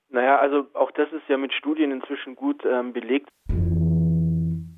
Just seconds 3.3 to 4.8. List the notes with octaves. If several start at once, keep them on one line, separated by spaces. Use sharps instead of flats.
F2 E3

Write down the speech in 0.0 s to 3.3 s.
Naja, also auch das ist ja mit Studien inzwischen gut ähm, belegt.